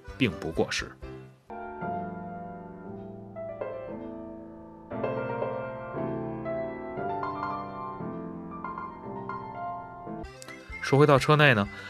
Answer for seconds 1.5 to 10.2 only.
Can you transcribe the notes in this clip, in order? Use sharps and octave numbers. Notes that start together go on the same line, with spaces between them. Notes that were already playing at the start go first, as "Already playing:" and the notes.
Already playing: D2 A3 A#4 F5 G5 A5
G2 F3 A3 F5
A2 G3
E5
D5
C5
D5
E2 E3 A3
C2 A#2 A3 D5
C5
A#4
A#4
C5
D2 C3 E3 A3
E5
G2 D3 G3 F5
A5
C6
D6
C6
D6
F2 E3 A3
D6
C6
C6
A#5
C2 A#2 G3 A5
A#5
C6
A5
F5
E3 A3